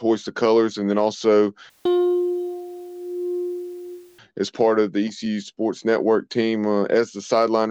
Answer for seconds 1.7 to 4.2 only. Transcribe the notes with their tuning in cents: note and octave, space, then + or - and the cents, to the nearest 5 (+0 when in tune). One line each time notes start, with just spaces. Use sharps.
F4 +30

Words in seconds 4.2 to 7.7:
as part of the ECU Sports Network team uh, as the sideline